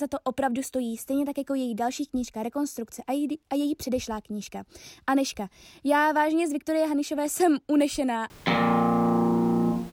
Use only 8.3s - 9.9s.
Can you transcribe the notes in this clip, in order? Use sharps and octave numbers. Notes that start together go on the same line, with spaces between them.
F2 A#2